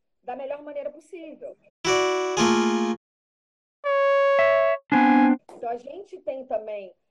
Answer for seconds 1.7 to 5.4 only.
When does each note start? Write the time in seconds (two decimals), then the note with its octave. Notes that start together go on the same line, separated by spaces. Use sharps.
1.85 E4 F#4 D5
2.37 A3 A#3 F4 G#4
3.86 C#5
4.39 E5
4.92 B3 C4 D4 G#5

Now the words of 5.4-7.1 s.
Então, a gente tem também,